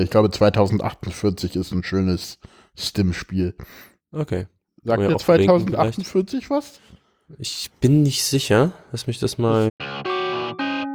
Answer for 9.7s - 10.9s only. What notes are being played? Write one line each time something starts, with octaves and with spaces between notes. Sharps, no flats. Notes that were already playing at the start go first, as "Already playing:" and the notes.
C#2
F#4 G4 C#5 D6
A#2 E3
C#4 C5 D#5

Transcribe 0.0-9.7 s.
Ich glaube, 2048 ist ein schönes Stim-Spiel. Okay. Sagt verlinken 2048 was? Ich bin nicht sicher. Lass mich das mal.